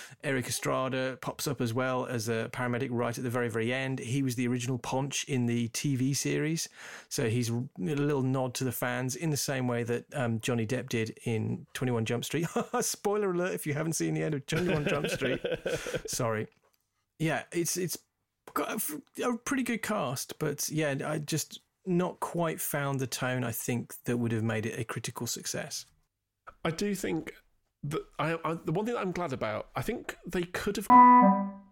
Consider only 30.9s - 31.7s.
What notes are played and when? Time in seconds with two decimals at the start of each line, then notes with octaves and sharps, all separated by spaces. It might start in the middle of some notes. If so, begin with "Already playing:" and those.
Already playing: B3
31.22 G3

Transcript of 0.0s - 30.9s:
Erik Estrada pops up as well as a paramedic right at the very very end. He was the original Ponch in the TV series, so he's a little nod to the fans in the same way that um, Johnny Depp did in Twenty One Jump Street. Spoiler spoiler alert if you haven't seen the end of 21 Jump Street. Sorry. Yeah, it's it's got a, a pretty good cast, but yeah, I just not quite found the tone I think that would have made it a critical success. I do think that I, I, the one thing that I'm glad about, I think they could have